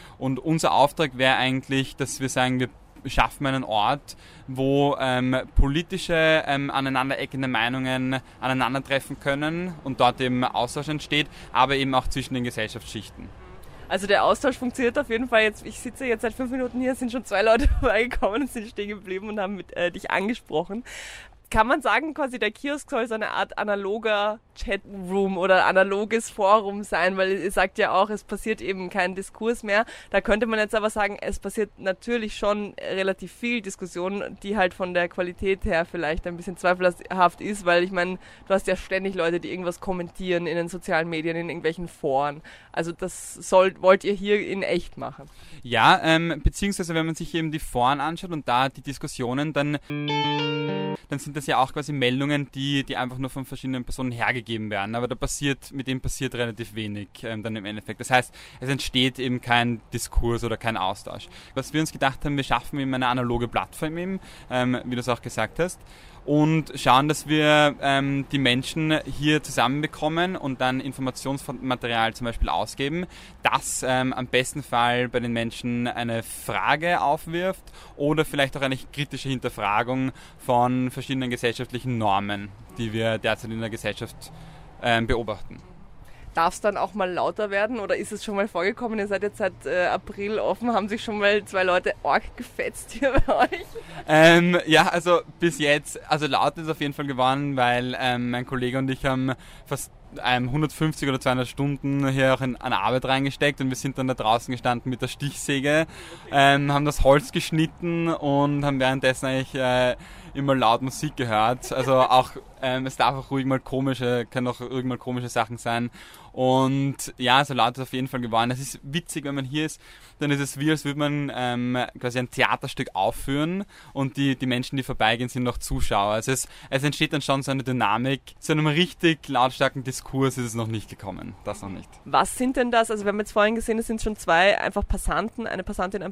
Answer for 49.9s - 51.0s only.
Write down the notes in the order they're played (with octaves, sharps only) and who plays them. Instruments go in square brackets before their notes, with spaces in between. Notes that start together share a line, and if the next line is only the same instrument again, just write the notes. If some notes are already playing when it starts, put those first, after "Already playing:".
Already playing: [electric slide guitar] D3
[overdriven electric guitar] A4
[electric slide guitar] D3
[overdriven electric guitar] A#4
[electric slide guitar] G3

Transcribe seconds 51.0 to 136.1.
dann sind das ja auch quasi Meldungen, die, die einfach nur von verschiedenen Personen hergegeben werden. Aber da passiert, mit dem passiert relativ wenig ähm, dann im Endeffekt. Das heißt, es entsteht eben kein Diskurs oder kein Austausch. Was wir uns gedacht haben, wir schaffen eben eine analoge Plattform eben, ähm, wie du es auch gesagt hast und schauen, dass wir ähm, die Menschen hier zusammenbekommen und dann Informationsmaterial zum Beispiel ausgeben, das ähm, am besten Fall bei den Menschen eine Frage aufwirft oder vielleicht auch eine kritische Hinterfragung von verschiedenen gesellschaftlichen Normen, die wir derzeit in der Gesellschaft ähm, beobachten. Darf es dann auch mal lauter werden oder ist es schon mal vorgekommen? Ihr seid jetzt seit äh, April offen, haben sich schon mal zwei Leute arg gefetzt hier bei euch? Ähm, ja, also bis jetzt, also laut ist auf jeden Fall geworden, weil ähm, mein Kollege und ich haben fast 150 oder 200 Stunden hier auch in, an Arbeit reingesteckt und wir sind dann da draußen gestanden mit der Stichsäge, ähm, haben das Holz geschnitten und haben währenddessen eigentlich äh, immer laut Musik gehört. Also auch, ähm, es darf auch ruhig mal komische, können auch irgendwann komische Sachen sein. Und ja, so laut ist auf jeden Fall geworden. Es ist witzig, wenn man hier ist, dann ist es wie, als würde man ähm, quasi ein Theaterstück aufführen und die, die Menschen, die vorbeigehen, sind noch Zuschauer. Also es, es entsteht dann schon so eine Dynamik. Zu einem richtig lautstarken Diskurs ist es noch nicht gekommen. Das noch nicht. Was sind denn das? Also wir haben jetzt vorhin gesehen, es sind schon zwei einfach Passanten, eine Passantin, ein